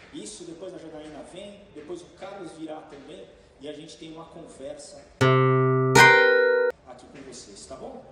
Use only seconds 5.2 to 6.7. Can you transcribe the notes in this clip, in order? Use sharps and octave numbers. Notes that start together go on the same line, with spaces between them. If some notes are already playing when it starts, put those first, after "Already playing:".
C3
A#4 B4 G5 C6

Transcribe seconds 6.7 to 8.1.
aqui com vocês, tá bom?